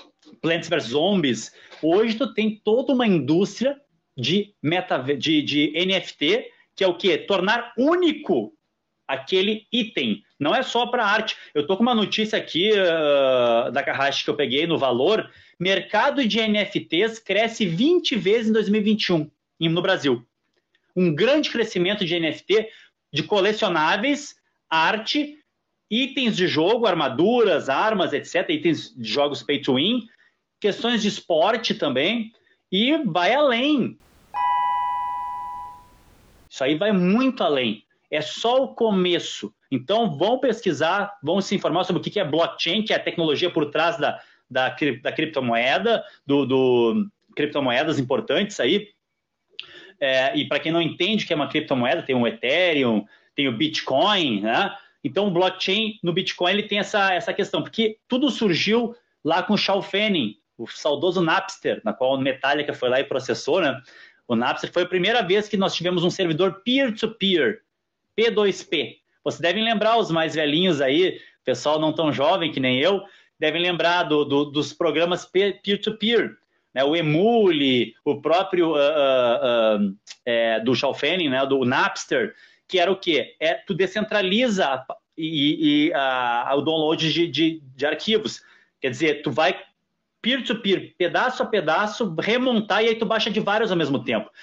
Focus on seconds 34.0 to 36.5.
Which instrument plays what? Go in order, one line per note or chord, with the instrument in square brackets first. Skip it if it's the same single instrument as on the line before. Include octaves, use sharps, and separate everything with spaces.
[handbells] G#5 B5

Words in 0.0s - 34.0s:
Plants vs Zombies, hoje tu tem toda uma indústria de, meta, de, de NFT, que é o quê? Tornar único aquele item. Não é só para arte. Eu tô com uma notícia aqui uh, da Carrache que eu peguei no valor. Mercado de NFTs cresce 20 vezes em 2021 no Brasil. Um grande crescimento de NFT, de colecionáveis, arte, itens de jogo, armaduras, armas, etc., itens de jogos pay to win, questões de esporte também, e vai além.